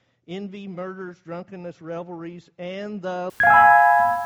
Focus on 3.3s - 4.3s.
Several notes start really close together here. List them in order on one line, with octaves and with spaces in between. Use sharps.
G#6 F5 G#5 E6 B5